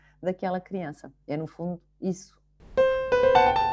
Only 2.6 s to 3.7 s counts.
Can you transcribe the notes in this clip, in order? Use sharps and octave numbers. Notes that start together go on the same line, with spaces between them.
C5
B4
C5
F#5 A5
G5
A5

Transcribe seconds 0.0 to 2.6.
daquela criança. É, no fundo, isso